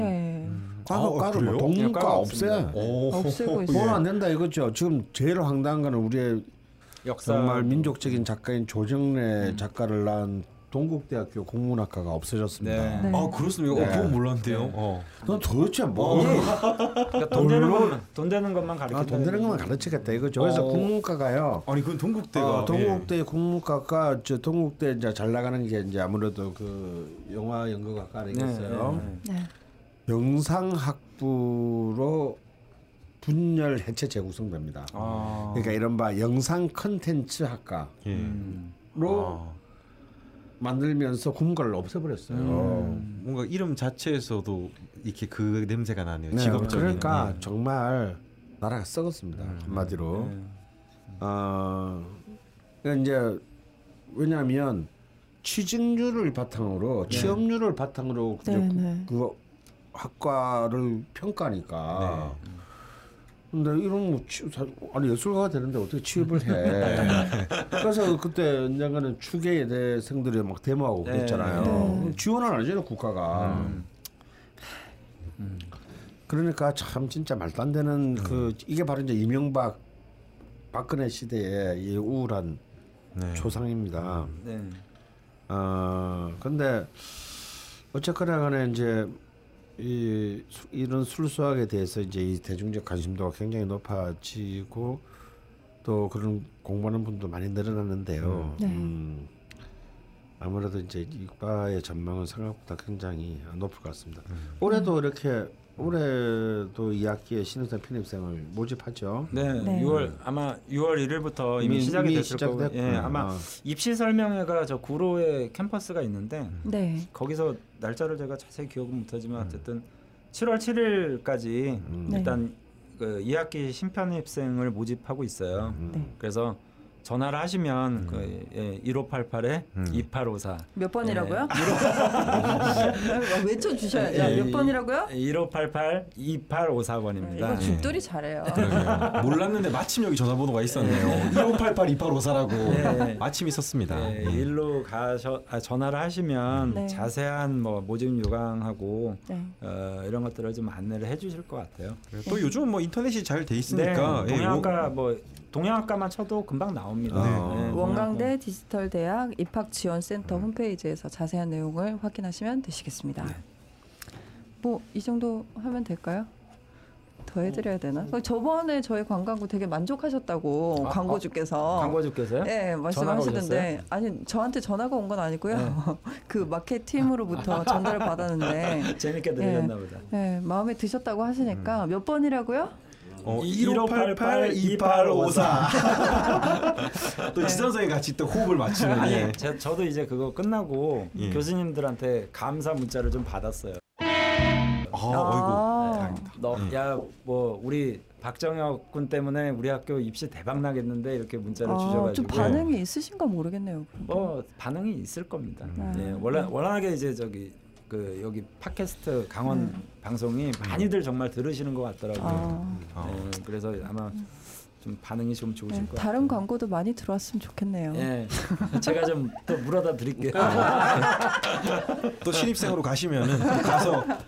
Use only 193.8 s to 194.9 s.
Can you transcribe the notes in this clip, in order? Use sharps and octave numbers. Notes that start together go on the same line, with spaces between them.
D#4 E4 F5 A5 B5
C2 F#3 A#3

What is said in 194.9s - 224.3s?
아, 어이구. 아. 너, 음. 야, 뭐 우리 박정혁 군 때문에 우리 학교 입시 대박 나겠는데 이렇게 문자를 아, 주셔가지고 좀 반응이 있으신가 모르겠네요. 뭐 반응이 있을 겁니다. 음. 예, 원래 워낙에 이제 저기 그 여기 팟캐스트 강원 방송이 많이들 정말 들으시는 것 같더라고요. 아, 예, 그래서 아마 좀 반응이 좀 좋으실 네, 것 다른 같아요. 광고도 많이 들어왔으면 좋겠네요. 예, 제가 좀또 물어다 드릴게요. 또 신입생으로 가시면은 가서